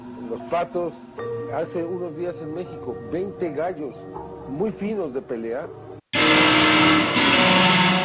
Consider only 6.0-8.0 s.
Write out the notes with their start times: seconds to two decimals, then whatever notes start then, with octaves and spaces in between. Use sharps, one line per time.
6.15 D4 D#4 F4 A#4 C5
7.16 B3 C#4 F#4
7.34 F#3 F4 F#4 C5 C#5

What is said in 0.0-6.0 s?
los patos. Hace unos días en México, 20 gallos muy finos de pelea